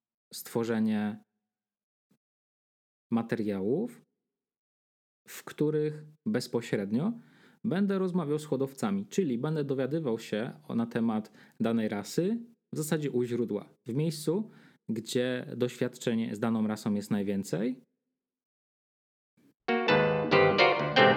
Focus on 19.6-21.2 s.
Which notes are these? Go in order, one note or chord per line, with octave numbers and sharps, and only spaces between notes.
A#3 F#4
D#2 G#2 B4 A5
G1 G2 D#3 G4 B4 C5
F4 F#4 A#4 C5 D5
D2
A1 G#2 C3 A3 C4 G5